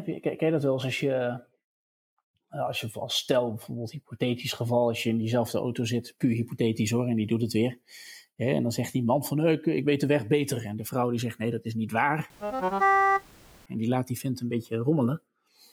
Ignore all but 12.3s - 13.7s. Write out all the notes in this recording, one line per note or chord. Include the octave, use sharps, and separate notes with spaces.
G#3
C4
F#3
G3
G4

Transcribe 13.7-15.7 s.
En die laat die vent een beetje rommelen